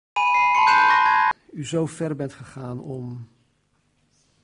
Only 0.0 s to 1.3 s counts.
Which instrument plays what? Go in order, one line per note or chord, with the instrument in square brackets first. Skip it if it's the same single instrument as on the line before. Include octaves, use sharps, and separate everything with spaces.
[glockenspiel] G#5 B5 D#7
C7
A5 B5 C6 C#7
F#6 G6 C7 C#7 E7
A5 C#6 A#6
G#6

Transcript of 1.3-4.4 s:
u zo ver bent gegaan om